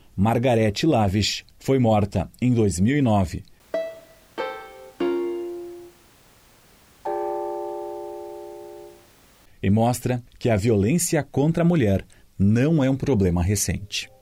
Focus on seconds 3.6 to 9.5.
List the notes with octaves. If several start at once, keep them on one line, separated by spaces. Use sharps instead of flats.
E5
G4 A4 C5
C#4 F4 A#4
F4 G#4 D5 G5 A5